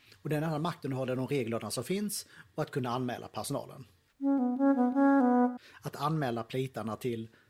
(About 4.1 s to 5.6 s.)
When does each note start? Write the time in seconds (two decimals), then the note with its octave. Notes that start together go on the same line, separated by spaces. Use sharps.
4.21 C#4
4.39 B3
4.58 C#4
4.76 B3
4.93 C#4
5.21 B3